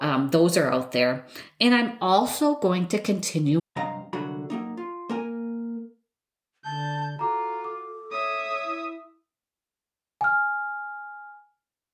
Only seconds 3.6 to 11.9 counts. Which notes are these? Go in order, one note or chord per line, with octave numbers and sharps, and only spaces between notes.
G2 C3 F#3 D#5 F5 A#5
C2 D3 F#3 F#4 B5
F#3 A#3 D#4
F4
A#3 A#4 G#5
D3 A5 G6
F4 F#4 A4 A#5 D6
D6
C#5 E5 D#6
E4
G#5 F6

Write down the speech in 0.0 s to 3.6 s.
um, those are out there. And I'm also going to continue